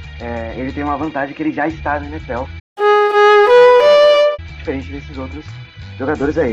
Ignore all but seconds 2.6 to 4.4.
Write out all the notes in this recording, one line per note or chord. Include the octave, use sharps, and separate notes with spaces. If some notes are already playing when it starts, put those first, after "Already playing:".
G#4
G#4
B4
D5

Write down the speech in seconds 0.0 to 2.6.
é, ele tem uma vantagem que ele já está no NFL,